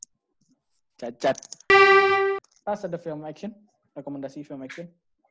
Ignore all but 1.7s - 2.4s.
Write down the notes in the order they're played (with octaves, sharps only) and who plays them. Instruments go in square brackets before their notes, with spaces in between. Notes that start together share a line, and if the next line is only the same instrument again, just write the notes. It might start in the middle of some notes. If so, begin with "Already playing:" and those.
Already playing: [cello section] G4